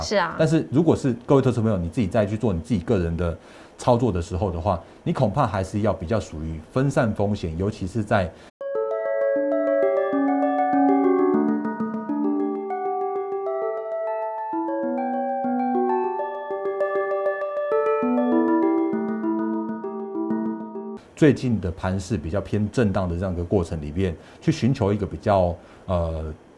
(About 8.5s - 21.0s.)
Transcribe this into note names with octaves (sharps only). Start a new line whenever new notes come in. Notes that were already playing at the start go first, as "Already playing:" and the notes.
C#5
A4
E5
C#5
C#5
D4
E5
C#5
G4
D5
C#4
F#5
D5
F#5
C#4
G4
F#4
D4
A3
A3
A3
A3
A3
D4
G4
G4
G4
F#5
G4
G4
G4
G4
E5
A4
E5
E5
A5
A5
A5
E4
C#5
B3
G5
C#5
G5
B3
G5
F#4
A5
G4
D5
D5
G4
G4
D5
G4
D5
D5
D5
D5
A4
A4
B3
D5
E4
E4
G4
G4
A3
A3
E4
A3
A3
A3
G4
G4
E4
A3
A3
A3
G4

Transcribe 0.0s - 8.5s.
是啊但是如果是各位投资朋友你自己再去做你自己个人的操作的时候的话，你恐怕还是要比较属于分散风险，尤其是在